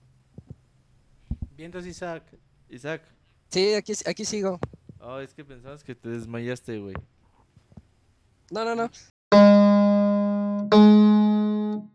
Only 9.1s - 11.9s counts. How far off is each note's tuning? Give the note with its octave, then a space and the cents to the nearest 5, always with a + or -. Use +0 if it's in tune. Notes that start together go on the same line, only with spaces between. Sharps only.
G#3 -30
G#3 +25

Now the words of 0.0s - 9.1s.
Bien, entonces, Isaac, Isaac. Sí, aquí, aquí sigo. Oh, es que pensabas que te desmayaste, güey. No, no, no.